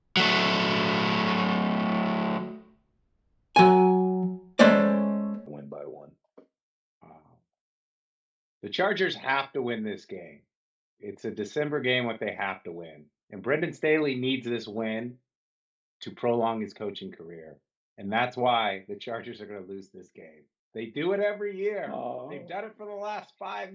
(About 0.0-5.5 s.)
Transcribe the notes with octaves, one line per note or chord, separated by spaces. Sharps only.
F#3 A3
F#3 G#5
G#3 A3 C#4 C5 D5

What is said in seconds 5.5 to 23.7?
win by one. Wow. The Chargers have to win this game. It's a December game what they have to win. And Brandon Staley needs this win to prolong his coaching career. And that's why the Chargers are going to lose this game. They do it every year. Oh. They've done it for the last five